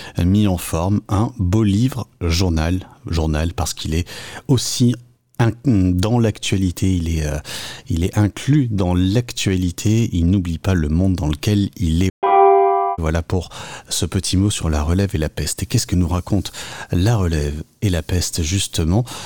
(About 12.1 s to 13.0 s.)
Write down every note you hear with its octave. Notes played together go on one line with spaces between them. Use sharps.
G4 F5 G5 B5 D6